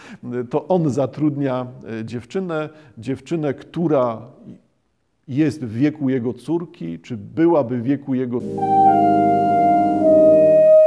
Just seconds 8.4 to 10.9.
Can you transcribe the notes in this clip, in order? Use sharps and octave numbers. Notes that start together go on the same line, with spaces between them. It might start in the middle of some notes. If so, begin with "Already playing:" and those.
Already playing: G#1 G#2 G3
G5
F5
G#1 G2 D#3 G3
D#5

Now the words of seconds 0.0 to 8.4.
To on zatrudnia e, dziewczynę, dziewczynę, która jest w wieku jego córki, czy byłaby w wieku jego